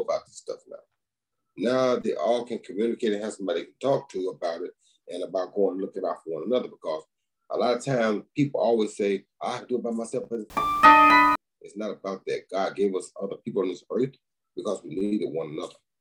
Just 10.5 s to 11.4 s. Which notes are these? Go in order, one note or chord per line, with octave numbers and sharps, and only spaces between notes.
D6
D4 D#5
B5